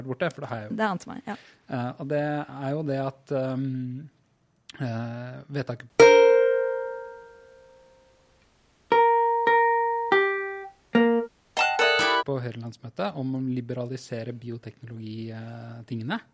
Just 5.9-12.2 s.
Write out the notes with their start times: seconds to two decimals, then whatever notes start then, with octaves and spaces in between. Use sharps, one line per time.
6.00 A#4 C5
8.92 A#4
9.47 A#4
10.12 G4
10.95 A#3
11.57 D#5 F#5 G5 A5 F#6
11.79 A4 A#4 D5 E5 D#6 F#6
11.99 E4 G4 B5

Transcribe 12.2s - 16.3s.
på Høyrelandsmøtet om å liberalisere bioteknologitingene